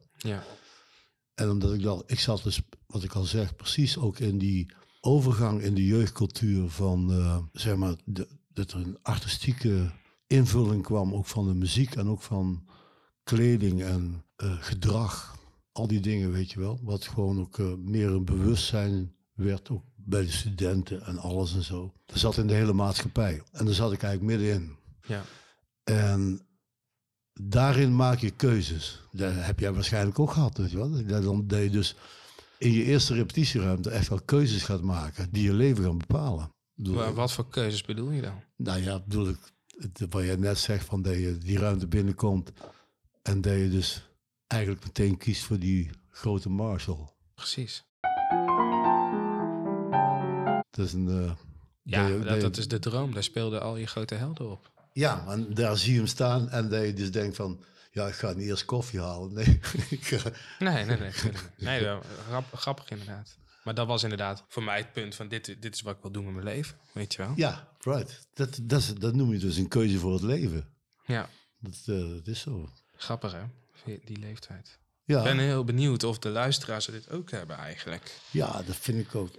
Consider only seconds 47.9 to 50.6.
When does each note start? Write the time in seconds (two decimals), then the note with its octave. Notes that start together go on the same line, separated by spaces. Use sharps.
48.04 F#5
48.17 G5
48.30 F3 F#5 G#5
48.48 C6
48.58 A#3 B5
48.72 A#5
48.84 F3 G5 A5
49.12 G#3
49.39 E3
49.65 G3
49.92 C#3 G5 A5
50.20 F#3
50.46 G#3 F5 G5